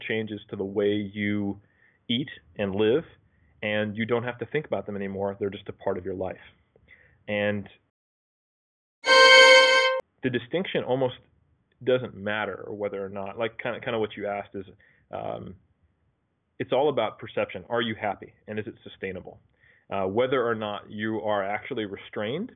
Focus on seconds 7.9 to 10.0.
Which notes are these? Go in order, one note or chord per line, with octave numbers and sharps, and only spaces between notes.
A#4 C5 C6 G6 C#7